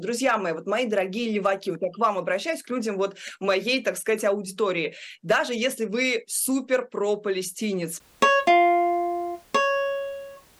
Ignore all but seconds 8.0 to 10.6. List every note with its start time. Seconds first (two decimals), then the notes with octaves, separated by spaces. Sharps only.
8.22 C#5
8.47 F4
9.54 C#5